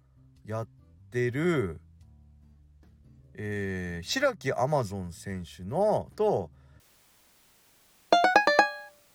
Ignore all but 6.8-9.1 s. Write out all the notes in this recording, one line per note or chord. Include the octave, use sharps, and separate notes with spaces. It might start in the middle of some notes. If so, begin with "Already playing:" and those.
F5
F#5
G#5
D5
G#5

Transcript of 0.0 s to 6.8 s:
やってるえー、白木アマゾン選手のと